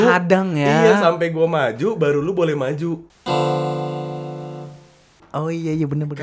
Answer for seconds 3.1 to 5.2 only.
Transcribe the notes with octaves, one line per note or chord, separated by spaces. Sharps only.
D3 F3 B3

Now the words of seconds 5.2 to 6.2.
Oh iya iya bener-bener.